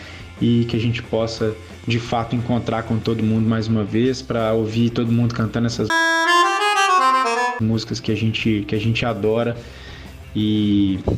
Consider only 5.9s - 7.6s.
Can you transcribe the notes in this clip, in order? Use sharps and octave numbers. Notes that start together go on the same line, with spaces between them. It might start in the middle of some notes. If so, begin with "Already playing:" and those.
Already playing: E4
F4
G4
G#4
G4
F#4
C4
C4
A#3
B3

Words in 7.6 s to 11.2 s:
músicas que a gente que a gente adora e